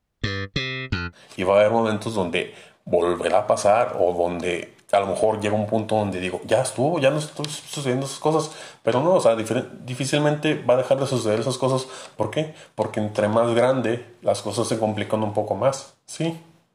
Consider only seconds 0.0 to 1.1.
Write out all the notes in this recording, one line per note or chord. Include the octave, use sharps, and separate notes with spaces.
G2
C3
F2